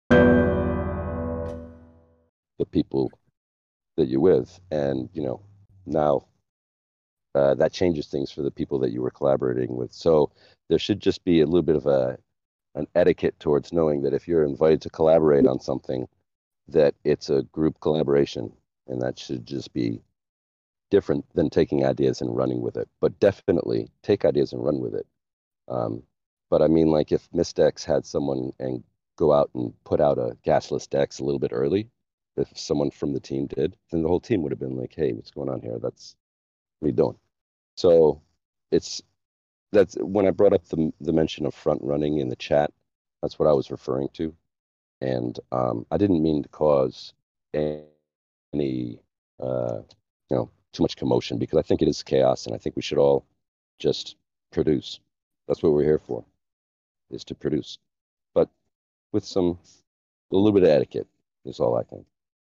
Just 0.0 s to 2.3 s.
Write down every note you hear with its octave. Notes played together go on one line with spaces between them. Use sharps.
G1 E2 F#3 B4 D5 G6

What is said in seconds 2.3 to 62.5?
the people that you're with, and you know now uh, that changes things for the people that you were collaborating with. So there should just be a little bit of a an etiquette towards knowing that if you're invited to collaborate on something, that it's a group collaboration, and that should just be different than taking ideas and running with it. But definitely take ideas and run with it. Um, but I mean, like if mistX had someone and go out and put out a gasless Dex a little bit early, if someone from the team did, then the whole team would have been like, "Hey, what's going on here? That's what are you doing?" So it's that's when I brought up the the mention of front running in the chat. That's what I was referring to, and um, I didn't mean to cause any, uh, you know, too much commotion because I think it is chaos, and I think we should all just produce. That's what we're here for, is to produce, but with some a little bit of etiquette is all I think.